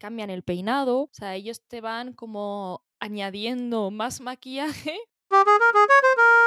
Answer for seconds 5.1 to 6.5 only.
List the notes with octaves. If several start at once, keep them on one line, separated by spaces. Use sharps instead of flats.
G4
G#4
A#4
G#4
C#5
C5
A#4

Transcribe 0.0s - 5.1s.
cambian el peinado, o sea, ellos te van como añadiendo más maquillaje